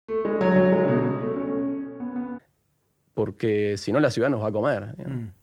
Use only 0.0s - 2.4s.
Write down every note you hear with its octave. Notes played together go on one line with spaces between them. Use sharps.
A3
G#3
F#3
F#3
G#3
C#3
B2
A3
C#4
B3
B3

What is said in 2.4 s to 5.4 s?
porque si no la ciudad nos va a comer. Mm.